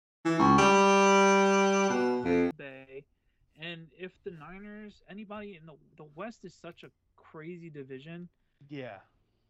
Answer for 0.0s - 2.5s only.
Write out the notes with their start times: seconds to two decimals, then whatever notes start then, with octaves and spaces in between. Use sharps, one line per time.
0.25 E3
0.39 C#2
0.58 G3
1.89 B2
2.24 F2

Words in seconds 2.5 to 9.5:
Bay, and if the Niners, anybody in the the West is such a crazy division yeah.